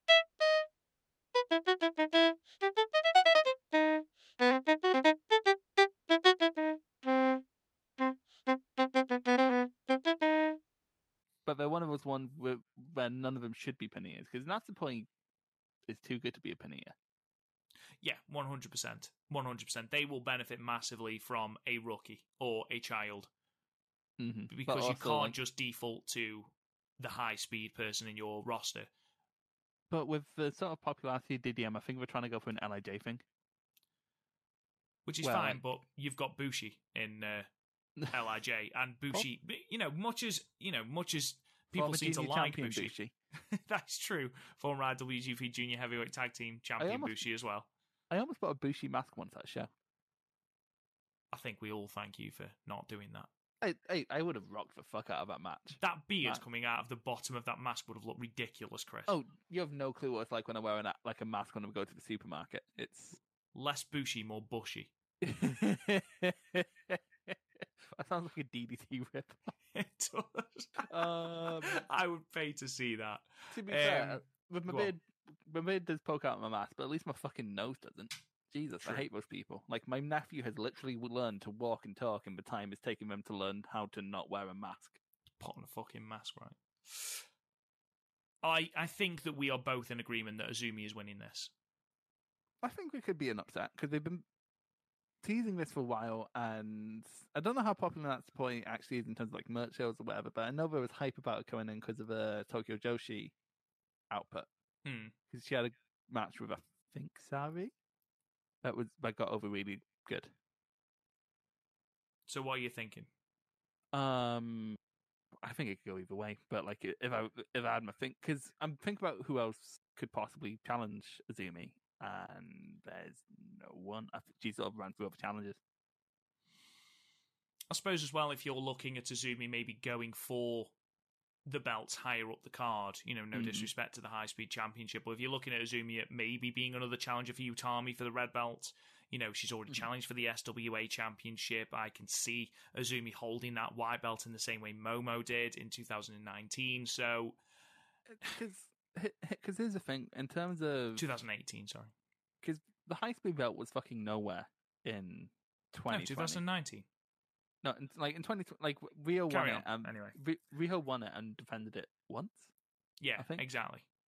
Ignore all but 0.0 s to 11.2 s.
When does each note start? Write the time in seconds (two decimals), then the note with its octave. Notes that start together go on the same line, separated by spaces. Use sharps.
0.09 E5
0.41 D#5
1.35 B4
1.51 E4
1.67 F#4
1.82 E4
1.99 D#4
2.14 E4
2.62 G4
2.77 A4
2.94 D#5
3.05 E5
3.15 F#5
3.26 E5
3.35 D#5
3.46 C5
3.73 D#4
4.41 B3
4.52 C4
4.67 D#4
4.84 F#4
4.94 C4
5.05 D#4
5.31 A4
5.46 G4
5.78 G4
6.10 E4
6.25 F#4
6.41 E4
6.57 D#4
7.06 C4
8.00 C4
8.48 C4
8.79 C4
8.95 C4
9.11 B3
9.27 B3
9.38 C4
9.50 B3
9.89 C4
10.06 E4
10.22 D#4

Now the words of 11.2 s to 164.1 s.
but they're one of those ones where, where none of them should be penniers because Natsupoi is too good to be a pennier. Yeah, one hundred percent, one hundred percent. They will benefit massively from a rookie or a child Mm-hmm. because you can't just default to the high speed person in your roster. But with the sort of popularity of DDM, I think we're trying to go for an Lij thing. which is Well, fine. But you've got Bushi in uh, Lij, and Bushi, you know, much as you know, much as people seem to like Bushi, Bushi. that's true. Former IWGP Junior Heavyweight Tag Team Champion almost- Bushi as well. I almost bought a Bushi mask once at a show. I think we all thank you for not doing that. I, I, I would have rocked the fuck out of that match. That beard coming out of the bottom of that mask would have looked ridiculous, Chris. Oh, you have no clue what it's like when I wear an, a- like a mask when I go to the supermarket. It's less bushy, more Bushy. that sounds like a DDT rip. it does. Um, I would pay to see that. to be Um, fair, with my beard, my beard does poke out of my mask, but at least my fucking nose doesn't. Jesus, True. I hate those people. Like my nephew has literally learned to walk and talk in the time it's taking them to learn how to not wear a mask. Put on a fucking mask, right? I I think that we are both in agreement that Azumi is winning this. I think we could be an upset because they've been teasing this for a while, and I don't know how popular that point actually is in terms of like merch sales or whatever. But I know there was hype about it coming in because of a Tokyo Joshi output Hmm. because she had a match with I think Sari that was that got over really good. So what are you thinking? Um, I think it could go either way, but like if I if I had my think because I'm thinking about who else could possibly challenge Azumi, and there's no one. I think she sort of ran through other challenges. I suppose as well if you're looking at Azumi maybe going for the belts higher up the card, you know, no Mhm. disrespect to the high speed championship, but if you're looking at Azumi at maybe being another challenger for Utami for the red belt, you know, she's already Mhm. challenged for the SWA championship. I can see Azumi holding that white belt in the same way Momo did in 2019. So Because because here's the thing in terms of 2018, sorry. because the high speed belt was fucking nowhere in No, 2019. No, in, like in 20 like Rio Carry won it. on, Um, anyway. Ri- Rio won it and defended it once. Yeah, I think- exactly.